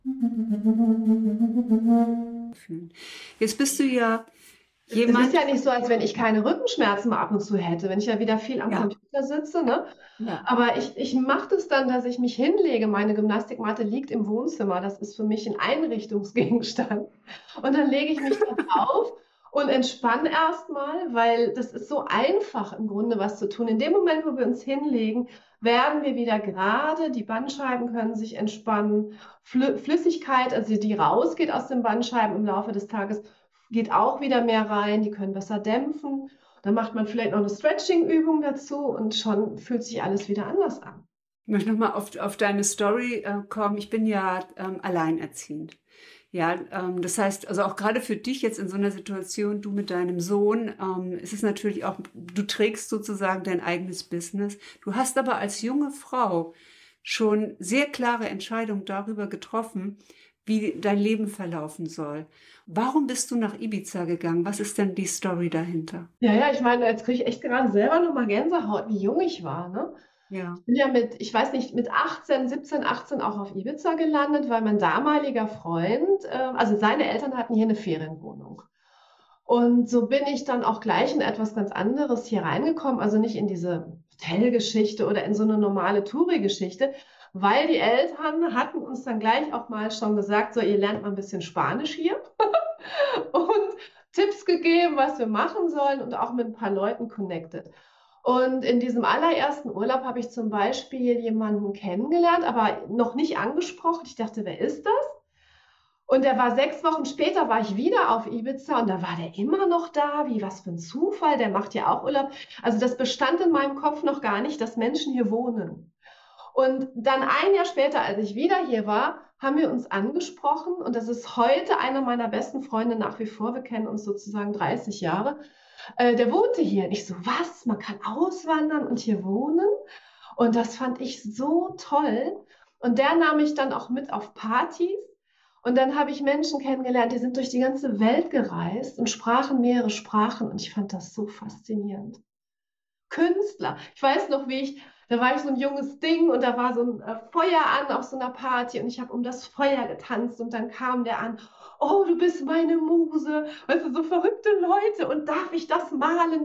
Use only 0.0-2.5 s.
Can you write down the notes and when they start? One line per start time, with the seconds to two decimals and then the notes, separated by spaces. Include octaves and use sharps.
0.05 C4
0.20 A#3
0.35 A3
0.49 G#3
0.64 A3
0.77 A#3
0.85 A3
1.05 A3
1.24 G#3
1.39 A#3
1.54 B3
1.69 A3
1.84 A#3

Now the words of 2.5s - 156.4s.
fühlen. Jetzt bist du ja Jemand, es ist ja nicht so, als wenn ich keine Rückenschmerzen mal ab und zu hätte, wenn ich ja wieder viel am ja. Computer sitze. Ne? Ja. Aber ich, ich mache das dann, dass ich mich hinlege. Meine Gymnastikmatte liegt im Wohnzimmer. Das ist für mich ein Einrichtungsgegenstand. Und dann lege ich mich da drauf und entspanne erstmal, weil das ist so einfach im Grunde was zu tun. In dem Moment, wo wir uns hinlegen, werden wir wieder gerade, die Bandscheiben können sich entspannen, Flüssigkeit, also die rausgeht aus den Bandscheiben im Laufe des Tages, geht auch wieder mehr rein, die können besser dämpfen. Dann macht man vielleicht noch eine Stretching-Übung dazu und schon fühlt sich alles wieder anders an. Ich möchte nochmal auf, auf deine Story äh, kommen. Ich bin ja ähm, alleinerziehend. Ja, ähm, das heißt, also auch gerade für dich jetzt in so einer Situation, du mit deinem Sohn, ähm, ist es natürlich auch, du trägst sozusagen dein eigenes Business. Du hast aber als junge Frau schon sehr klare Entscheidungen darüber getroffen, wie dein Leben verlaufen soll. Warum bist du nach Ibiza gegangen? Was ist denn die Story dahinter? Ja, ja, ich meine, jetzt kriege ich echt gerade selber nochmal Gänsehaut, wie jung ich war, ne? Ja. Ich bin ja mit, ich weiß nicht, mit 18, 17, 18 auch auf Ibiza gelandet, weil mein damaliger Freund, äh, also seine Eltern hatten hier eine Ferienwohnung. Und so bin ich dann auch gleich in etwas ganz anderes hier reingekommen, also nicht in diese Hotelgeschichte oder in so eine normale Touri-Geschichte, weil die Eltern hatten uns dann gleich auch mal schon gesagt, so ihr lernt mal ein bisschen Spanisch hier und Tipps gegeben, was wir machen sollen und auch mit ein paar Leuten connected. Und in diesem allerersten Urlaub habe ich zum Beispiel jemanden kennengelernt, aber noch nicht angesprochen. Ich dachte, wer ist das? Und der war sechs Wochen später, war ich wieder auf Ibiza und da war der immer noch da. Wie, was für ein Zufall, der macht ja auch Urlaub. Also das bestand in meinem Kopf noch gar nicht, dass Menschen hier wohnen. Und dann ein Jahr später, als ich wieder hier war, haben wir uns angesprochen und das ist heute einer meiner besten Freunde nach wie vor. Wir kennen uns sozusagen 30 Jahre. Äh, der wohnte hier. Und ich so, was? Man kann auswandern und hier wohnen? Und das fand ich so toll. Und der nahm mich dann auch mit auf Partys. Und dann habe ich Menschen kennengelernt, die sind durch die ganze Welt gereist und sprachen mehrere Sprachen und ich fand das so faszinierend. Künstler. Ich weiß noch, wie ich, da war ich so ein junges Ding und da war so ein äh, Feuer an auf so einer Party und ich habe um das Feuer getanzt und dann kam der an, oh, du bist meine Muse, weißt du, so verrückte Leute und darf ich das malen,